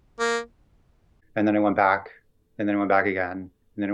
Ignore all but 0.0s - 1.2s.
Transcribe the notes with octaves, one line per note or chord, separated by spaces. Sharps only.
A#3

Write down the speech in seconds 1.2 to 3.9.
And then i went back and then i went back again and then i